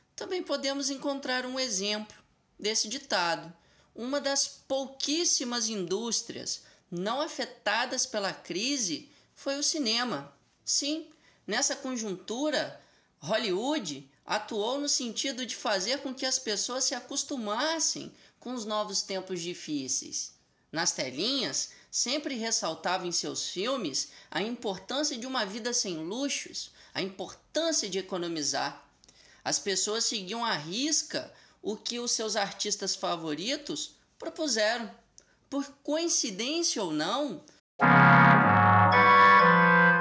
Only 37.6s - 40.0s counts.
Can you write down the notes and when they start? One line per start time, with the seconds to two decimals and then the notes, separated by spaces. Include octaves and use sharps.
37.81 C#3 F3 G#3 A#3 B3 C#4
38.42 G#2 F#3
38.92 G3 B4 C#6 G#6 A6
39.39 F3 B4 C5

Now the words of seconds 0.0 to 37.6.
também podemos encontrar um exemplo desse ditado uma das pouquíssimas indústrias não afetadas pela crise foi o cinema. Sim, nessa conjuntura, Hollywood atuou no sentido de fazer com que as pessoas se acostumassem com os novos tempos difíceis. Nas telinhas, sempre ressaltava em seus filmes a importância de uma vida sem luxos, a importância de economizar. As pessoas seguiam à risca o que os seus artistas favoritos propuseram. Por coincidência ou não,